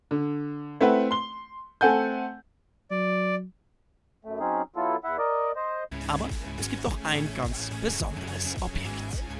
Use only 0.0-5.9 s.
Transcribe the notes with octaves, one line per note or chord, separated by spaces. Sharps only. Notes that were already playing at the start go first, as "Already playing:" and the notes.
D3
A3 C4 E4 B4 F#5
C6 G7
A3 C4 A4 F#5 G#5 G6
F#3 D5
F#2 A3
F#3 C4 C#4 D#4 G#4
F#3 B3 E4 F4 A4
E2 E4 E5 F#5
A#4 D5 D#5
C5 D#5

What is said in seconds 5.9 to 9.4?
Aber es gibt auch ein ganz besonderes Objekt.